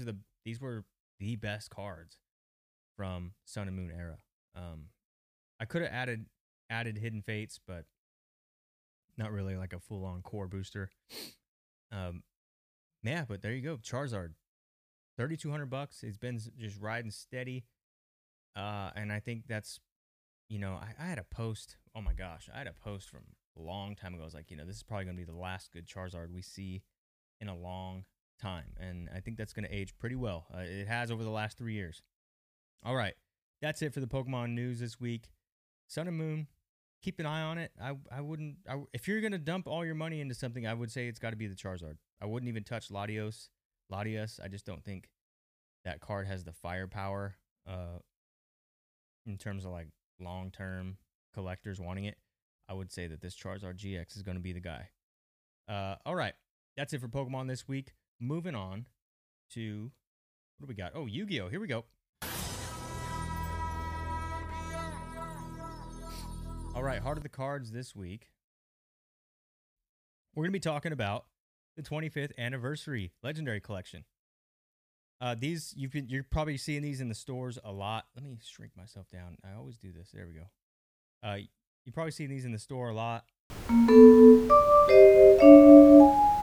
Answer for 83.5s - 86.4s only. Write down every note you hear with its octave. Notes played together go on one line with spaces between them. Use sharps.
A#3
B3 A4
D5 D6
G4 C5 D#5
D4 C#5 E5
G#5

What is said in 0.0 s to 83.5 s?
are the these were the best cards from Sun and Moon era. Um, I could have added added Hidden Fates, but not really like a full on core booster. Um, yeah, but there you go, Charizard, thirty two hundred bucks. It's been just riding steady, uh, and I think that's, you know, I, I had a post. Oh my gosh, I had a post from a long time ago. I was like, you know, this is probably gonna be the last good Charizard we see in a long time, and I think that's gonna age pretty well. Uh, it has over the last three years. All right, that's it for the Pokemon news this week. Sun and Moon, keep an eye on it. I I wouldn't. I, if you're gonna dump all your money into something, I would say it's got to be the Charizard. I wouldn't even touch Latios. Latias. I just don't think that card has the firepower. Uh, in terms of like long term collectors wanting it, I would say that this Charizard GX is going to be the guy. Uh, all right, that's it for Pokemon this week. Moving on to what do we got? Oh, Yu Gi Oh! Here we go. All right, Heart of the Cards this week. We're going to be talking about the 25th anniversary Legendary Collection. Uh, these you've been you're probably seeing these in the stores a lot. Let me shrink myself down. I always do this. There we go. Uh, you probably seen these in the store a lot.